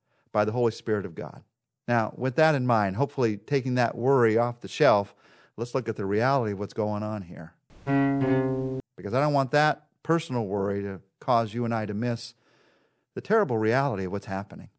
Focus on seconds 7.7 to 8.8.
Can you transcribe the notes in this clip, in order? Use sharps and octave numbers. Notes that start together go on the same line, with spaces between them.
C#3
C3